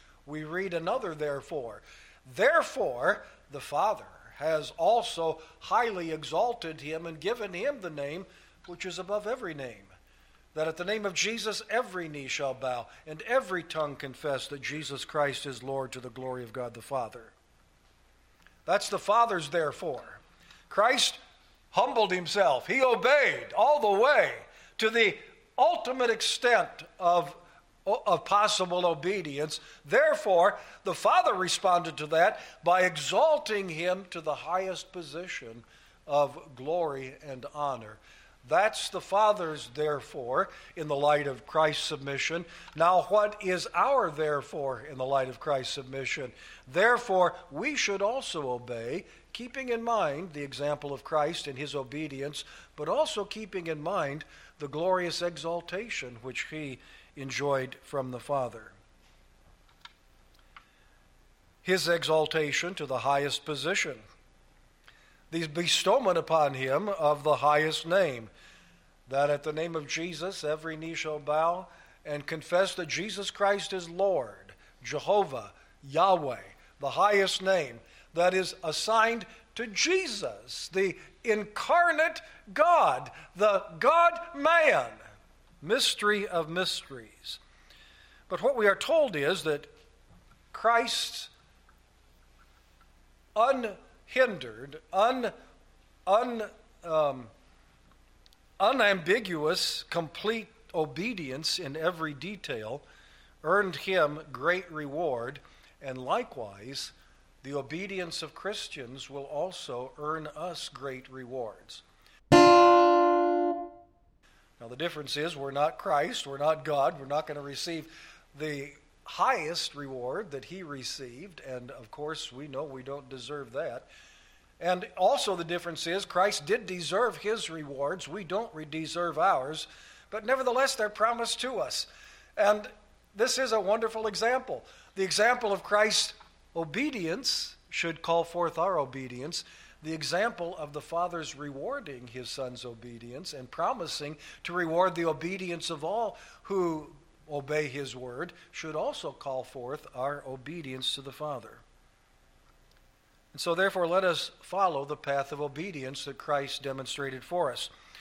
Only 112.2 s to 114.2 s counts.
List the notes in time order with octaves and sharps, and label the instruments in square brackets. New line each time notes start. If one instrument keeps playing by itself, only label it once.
[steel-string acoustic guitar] D4 F4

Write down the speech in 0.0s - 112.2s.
we read another therefore. Therefore, the Father has also highly exalted him and given him the name which is above every name. That at the name of Jesus every knee shall bow and every tongue confess that Jesus Christ is Lord to the glory of God the Father. That's the Father's therefore. Christ humbled himself, he obeyed all the way to the ultimate extent of of possible obedience. Therefore, the Father responded to that by exalting him to the highest position of glory and honor. That's the Father's therefore in the light of Christ's submission. Now, what is our therefore in the light of Christ's submission? Therefore, we should also obey, keeping in mind the example of Christ and his obedience, but also keeping in mind the glorious exaltation which he enjoyed from the Father. His exaltation to the highest position, the bestowment upon him of the highest name, that at the name of Jesus every knee shall bow and confess that Jesus Christ is Lord, Jehovah, Yahweh, the highest name that is assigned to Jesus, the incarnate God, the God man. Mystery of mysteries. But what we are told is that Christ's unhindered, un, un, um, unambiguous, complete obedience in every detail earned him great reward, and likewise, the obedience of Christians will also earn us great rewards.